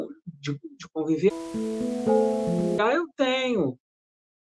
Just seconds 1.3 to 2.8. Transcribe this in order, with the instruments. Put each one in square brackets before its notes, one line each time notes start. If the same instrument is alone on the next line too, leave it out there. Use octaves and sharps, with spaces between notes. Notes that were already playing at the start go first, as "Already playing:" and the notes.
Already playing: [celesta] E4 B4 E5 B5
[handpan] A3
B3
[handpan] A3 [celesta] A4 C5 G#5
[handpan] F3
G#3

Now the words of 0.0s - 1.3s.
de, de conviver?